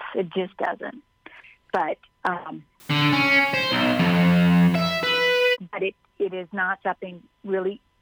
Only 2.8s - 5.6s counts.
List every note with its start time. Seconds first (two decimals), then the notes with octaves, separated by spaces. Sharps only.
2.90 D3
3.12 C#4
3.54 C5
3.72 B1
3.99 F2
4.75 E5
5.03 B4